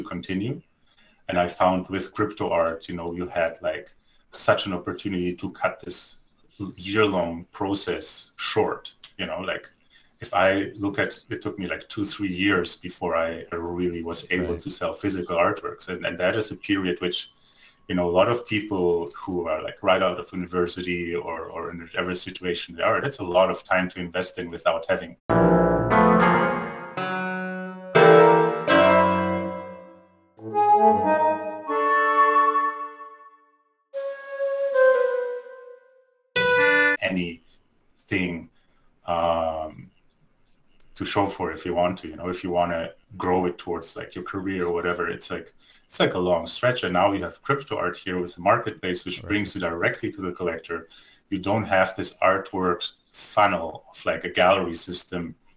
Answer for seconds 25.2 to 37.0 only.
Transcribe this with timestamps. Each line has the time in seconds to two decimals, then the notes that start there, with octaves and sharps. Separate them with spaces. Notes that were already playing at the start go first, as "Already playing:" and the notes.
25.30 A#1 E3
25.91 F3 A3 B3
26.20 F3 A#3 G#4 C#5
26.97 F#3
27.95 E3 A#3 G4 A4 A#4 D5
28.68 F#2 E4 C5 D5
30.40 A2
30.53 G#4
30.76 A3
30.90 G2
31.03 D#4
31.68 D4 A4 C#6
33.94 C#5
34.73 C5
34.93 B4
36.36 B4 B5
36.58 D4